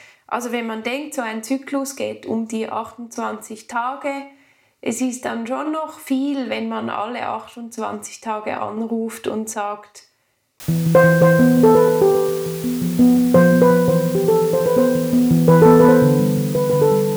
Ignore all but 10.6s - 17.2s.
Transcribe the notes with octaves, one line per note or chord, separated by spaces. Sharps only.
E3
E3
C5
E3
E3 C5
B3
B3
A4
B3 B4
B3 A4
G4
E3 B4
E3
E3
B3
F3
B3
B3
F3 C5
B3
B4
F3
E3 C5
B3
G4
E3 A4
E3
C5
E3
B4
B3 C5
E3
B3
E3
E3 B4
B3 A4
B4
B3 C5
D3
G3
D3
D3 B4
D3 B4
A4
G3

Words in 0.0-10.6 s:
also wenn man denkt, so ein Zyklus geht um die 28 Tage, es ist dann schon noch viel, wenn man alle 28 Tage anruft und sagt,